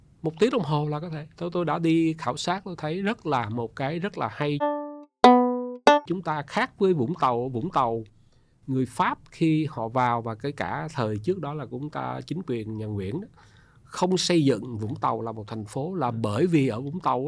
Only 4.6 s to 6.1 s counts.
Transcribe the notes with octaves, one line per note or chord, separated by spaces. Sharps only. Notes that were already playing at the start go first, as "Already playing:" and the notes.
Already playing: D4
B3
D4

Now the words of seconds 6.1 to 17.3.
Chúng ta khác với vũng tàu vũng tàu người pháp khi họ vào và cái cả thời trước đó là chúng ta chính quyền nhà nguyễn đó, không xây dựng vũng tàu là một thành phố là bởi vì ở vũng tàu